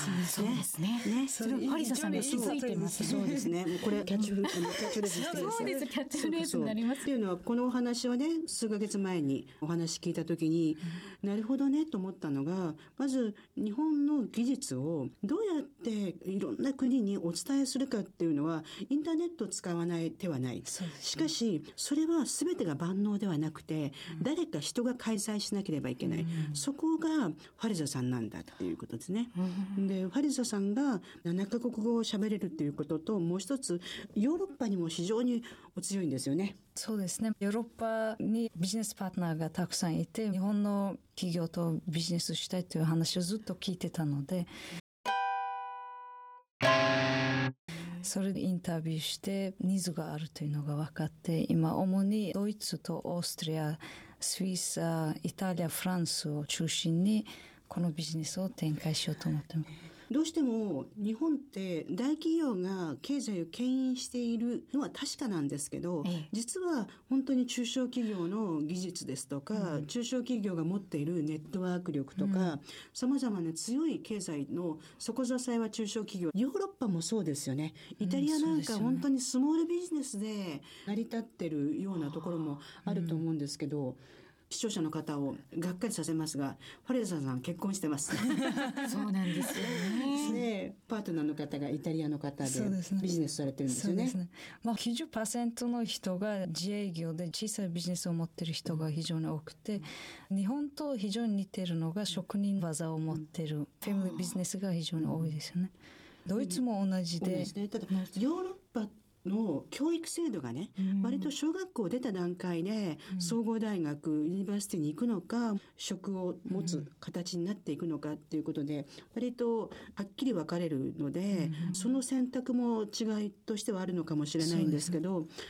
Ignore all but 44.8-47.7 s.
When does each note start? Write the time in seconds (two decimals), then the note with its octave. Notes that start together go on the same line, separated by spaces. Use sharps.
45.06 B4 G5
46.62 C3 C#4 C#5 E5 C6